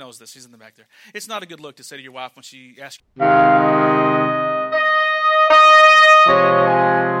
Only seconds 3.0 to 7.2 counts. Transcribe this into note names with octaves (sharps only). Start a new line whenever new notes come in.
C3 D#3 G#3 F5
D#5
D#5
D#5
C3 F3 G#3 C#5
G#5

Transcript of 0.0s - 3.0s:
knows this. She's in the back there. It's not a good look to say to your wife when she asks